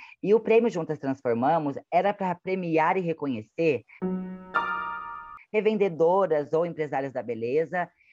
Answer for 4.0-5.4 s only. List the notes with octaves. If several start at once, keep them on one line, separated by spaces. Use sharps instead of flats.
F#3
A#5 D6 D#6 F6 A6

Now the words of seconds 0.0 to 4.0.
E o Prêmio Juntas Transformamos era para premiar e reconhecer